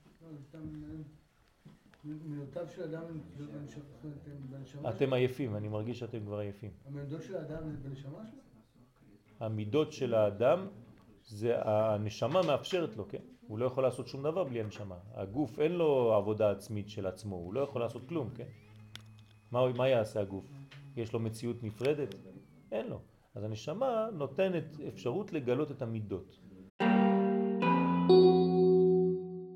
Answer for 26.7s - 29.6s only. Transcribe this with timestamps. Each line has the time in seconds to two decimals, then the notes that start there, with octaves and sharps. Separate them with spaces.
26.80 G3 A#3
27.62 F2 B4
28.09 F#4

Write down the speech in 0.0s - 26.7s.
לא, מילותיו של אדם הן בנשמה, שלו. אתם עייפים, אני מרגיש שאתם כבר עייפים. המידות של האדם זה בנשמה שלו? המידות של האדם זה הנשמה מאפשרת לו, כן? הוא לא יכול לעשות שום דבר בלי הנשמה. הגוף אין לו עבודה עצמית של עצמו, הוא לא יכול לעשות כלום, כן? מה, מה יעשה הגוף? יש לו מציאות נפרדת? אין לו. אז הנשמה נותנת אפשרות לגלות את המידות.